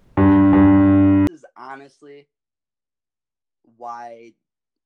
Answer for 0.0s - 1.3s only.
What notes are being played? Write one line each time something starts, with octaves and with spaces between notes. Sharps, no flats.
G2
G2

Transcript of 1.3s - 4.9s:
is honestly why